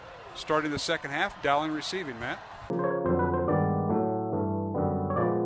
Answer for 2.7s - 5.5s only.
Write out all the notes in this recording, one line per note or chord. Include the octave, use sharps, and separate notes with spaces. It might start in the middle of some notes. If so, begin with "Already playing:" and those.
Already playing: C#3 F3 A#3
C5
C#5
F2 D3 F#3 C5
B4
C5
G2 D#3 G#3 B3 D5
A2 F#3 A3
G2 E3 A3
F#2 D3 G3 B3
C#5
A#2 F3 G#3 B3 D5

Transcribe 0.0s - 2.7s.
starting the second half. Dowling receiving, Matt.